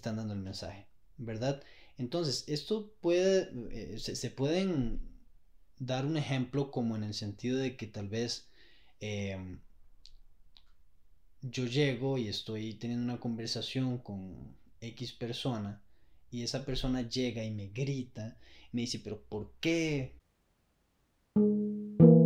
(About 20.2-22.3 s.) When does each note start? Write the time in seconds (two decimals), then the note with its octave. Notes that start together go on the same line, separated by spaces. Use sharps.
21.36 G#3
22.00 E3 A#3